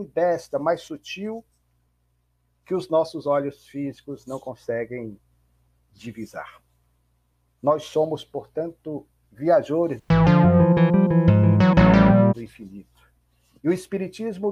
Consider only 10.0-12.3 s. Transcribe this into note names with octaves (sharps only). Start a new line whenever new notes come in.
G#1 E3
D3 F3
F#2
E3
E3
G3
E3
G#2
E3
E3 F#3
A1 F#3
F3 G3
A#2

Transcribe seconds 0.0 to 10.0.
desta, mais sutil, que os nossos olhos físicos não conseguem divisar. Nós somos, portanto, viajores